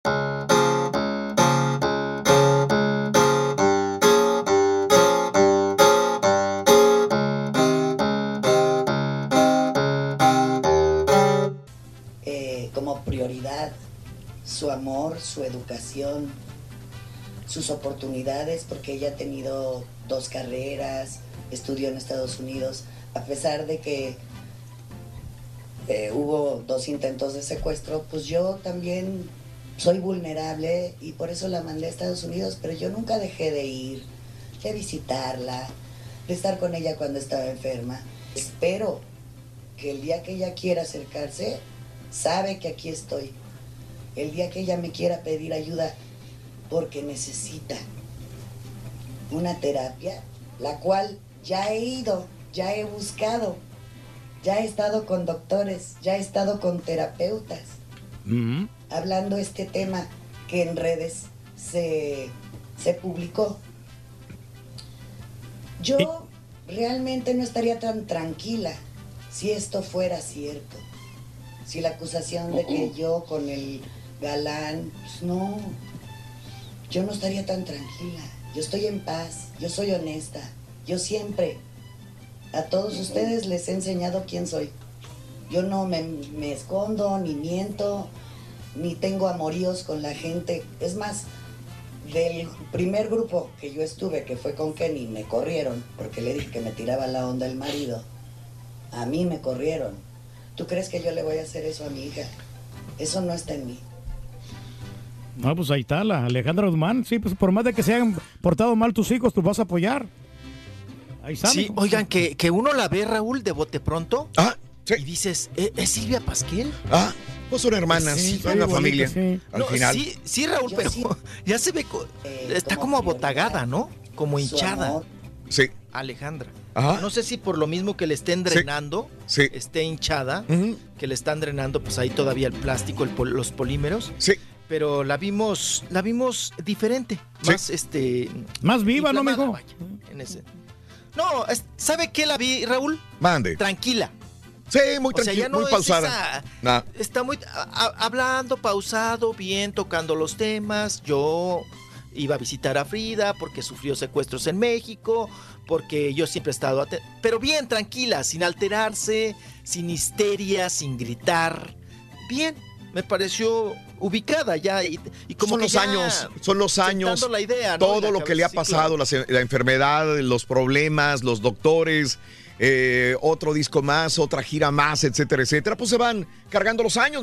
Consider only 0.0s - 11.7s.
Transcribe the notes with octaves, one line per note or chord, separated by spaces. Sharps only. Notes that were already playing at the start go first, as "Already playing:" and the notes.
C#2
C#3 F3 A#3
C#2
C#3 F3 A#3
C#2
C#3 F3 A#3
C#2
C#3 F3 A#3
G2
F3 A#3 C#4 G#4
G2
F3 A#3 C#4 G#4
G2
F3 A#3 C#4 G#4
G2
F3 A#3 C#4 G#4
C#2
C3 D#3
C#2
C3 D#3
C#2
C3 D#3
C#2
C3 D#3
D#2
C#3 G3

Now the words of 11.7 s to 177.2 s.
eh, como prioridad su amor, su educación, sus oportunidades, porque ella ha tenido dos carreras, estudió en Estados Unidos, a pesar de que eh, hubo dos intentos de secuestro, pues yo también soy vulnerable y por eso la mandé a Estados Unidos, pero yo nunca dejé de ir, de visitarla, de estar con ella cuando estaba enferma. Espero que el día que ella quiera acercarse, sabe que aquí estoy. El día que ella me quiera pedir ayuda porque necesita una terapia, la cual ya he ido, ya he buscado, ya he estado con doctores, ya he estado con terapeutas, hablando este tema que en redes se, se publicó. Yo realmente no estaría tan tranquila si esto fuera cierto. Si la acusación de que yo con el galán, pues no, yo no estaría tan tranquila. Yo estoy en paz, yo soy honesta. Yo siempre, a todos ustedes les he enseñado quién soy. Yo no me, me escondo, ni miento, ni tengo amoríos con la gente. Es más, del primer grupo que yo estuve, que fue con Kenny, me corrieron porque le dije que me tiraba la onda el marido. A mí me corrieron. ¿Tú crees que yo le voy a hacer eso a mi hija? Eso no está en mí. No, pues ahí está, la Alejandra Guzmán. Sí, pues por más de que se hayan portado mal tus hijos, tú vas a apoyar. Ahí está. Sí, oigan, que, que uno la ve, Raúl, de bote pronto. Ah, sí. Y dices, ¿es, es Silvia Pasquel? Ah, pues son hermanas, Sí, son una familia. sí. Al No, final. Sí, sí, Raúl, pero ya se ve, está como abotagada, ¿no? Como hinchada. Sí. Alejandra. Ajá. No sé si por lo mismo que le estén drenando, esté hinchada, que le están drenando, pues ahí todavía el plástico, el pol- los polímeros. Sí. Pero la vimos, la vimos diferente, más este. Más viva, ¿no, mijo? vaya, en ese. No, es- ¿sabe qué la vi, Raúl? Mande. Tranquila. Sí, muy O sea, tranquila, no muy es pausada. esa- Nah. Está muy a- hablando, pausado, bien, tocando los temas. Yo iba a visitar a Frida porque sufrió secuestros en México, porque yo siempre he estado pero bien tranquila, sin alterarse, sin histeria, sin gritar. Bien, me pareció ubicada ya y, y como son los años, son los años, la idea, ¿no? todo la lo que le ha sí, pasado, claro. la, la enfermedad, los problemas, los doctores, eh, otro disco más, otra gira más, etcétera, etcétera, pues se van cargando los años,